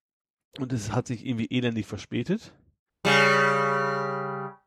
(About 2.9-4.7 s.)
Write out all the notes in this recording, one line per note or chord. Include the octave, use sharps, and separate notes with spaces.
C#3 G3